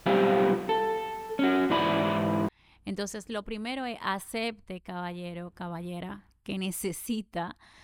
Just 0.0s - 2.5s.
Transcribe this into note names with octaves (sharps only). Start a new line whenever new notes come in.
B1 G3 C4 F4 G4 F5
A4
C#4 F#4
G#2 E3 E4 D5 B5